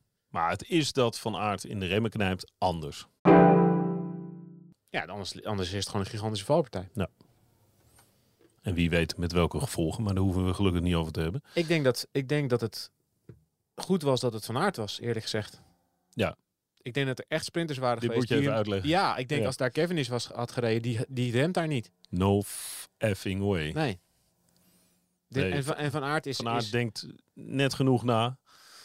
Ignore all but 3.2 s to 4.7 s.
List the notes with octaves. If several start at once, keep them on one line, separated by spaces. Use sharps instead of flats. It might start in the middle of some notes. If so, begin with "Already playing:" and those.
D3 F3 G3 E4 G4 B4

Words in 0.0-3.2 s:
Maar het is dat Van Aert in de remmen knijpt anders.